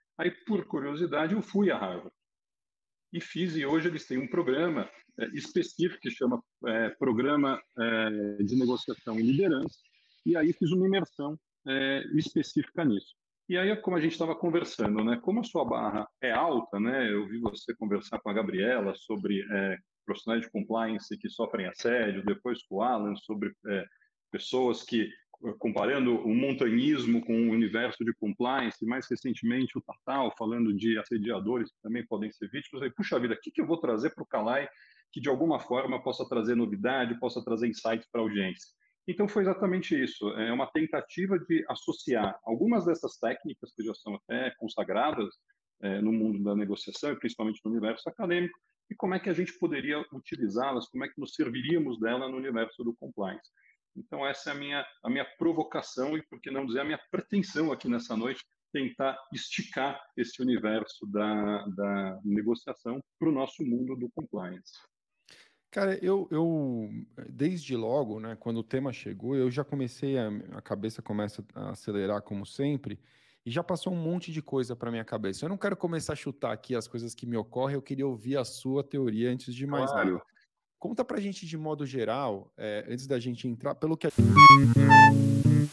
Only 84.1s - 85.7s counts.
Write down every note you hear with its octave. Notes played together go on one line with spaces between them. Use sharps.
G2 A#2
D3 C#6
C#3
A#2
A2 C#3
A5
A#2 D3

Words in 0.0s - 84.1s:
aí por curiosidade eu fui a Harvard e fiz, e hoje eles têm um programa é, específico que chama é, Programa é, de Negociação e Liderança, e aí fiz uma imersão é, específica nisso. E aí, como a gente estava conversando, né, como a sua barra é alta, né, eu vi você conversar com a Gabriela sobre é, profissionais de compliance que sofrem assédio, depois com o Alan sobre é, pessoas que comparando o montanhismo com o universo de compliance, mais recentemente o Tatal falando de assediadores que também podem ser vítimas, aí, puxa vida, o que, que eu vou trazer para o Calai que de alguma forma possa trazer novidade, possa trazer insights para a audiência? Então foi exatamente isso, é uma tentativa de associar algumas dessas técnicas que já são até consagradas é, no mundo da negociação e principalmente no universo acadêmico, e como é que a gente poderia utilizá-las, como é que nos serviríamos dela no universo do compliance. Então, essa é a minha, a minha provocação e, por que não dizer, a minha pretensão aqui nessa noite, tentar esticar esse universo da, da negociação para o nosso mundo do compliance. Cara, eu, eu, desde logo, né, quando o tema chegou, eu já comecei, a, a cabeça começa a acelerar como sempre, e já passou um monte de coisa para minha cabeça. Eu não quero começar a chutar aqui as coisas que me ocorrem, eu queria ouvir a sua teoria antes de mais claro. nada. Conta para a gente de modo geral, é, antes da gente entrar, pelo que a